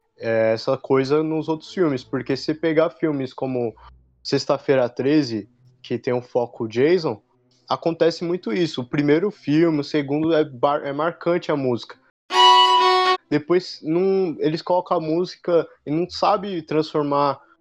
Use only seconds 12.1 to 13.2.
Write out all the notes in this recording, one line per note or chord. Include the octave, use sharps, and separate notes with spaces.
F#4 B5
F#4